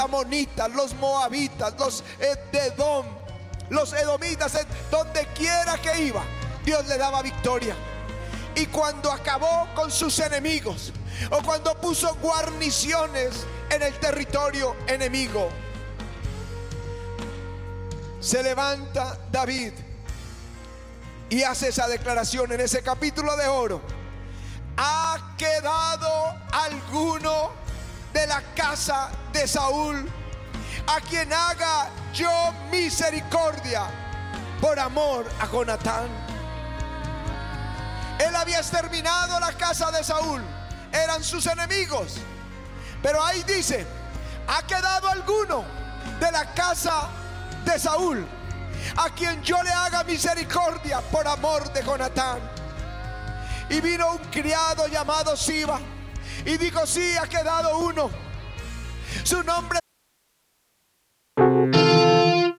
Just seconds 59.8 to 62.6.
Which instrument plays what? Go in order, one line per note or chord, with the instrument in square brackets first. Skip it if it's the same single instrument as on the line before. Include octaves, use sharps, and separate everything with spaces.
[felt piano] C3 [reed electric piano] F#4 G#4 A4
[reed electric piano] D#3 E3 [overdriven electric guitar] F4 F5 [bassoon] A4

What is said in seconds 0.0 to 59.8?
amonitas, los moabitas, los edom, los edomitas, donde quiera que iba, Dios le daba victoria. Y cuando acabó con sus enemigos, o cuando puso guarniciones en el territorio enemigo. Se levanta David y hace esa declaración en ese capítulo de oro. ¿Ha quedado alguno de la casa de Saúl a quien haga yo misericordia por amor a Jonatán? Él había exterminado la casa de Saúl, eran sus enemigos. Pero ahí dice, ha quedado alguno de la casa de Saúl a quien yo le haga misericordia por amor de Jonatán. Y vino un criado llamado Siba y dijo, sí, ha quedado uno. Su nombre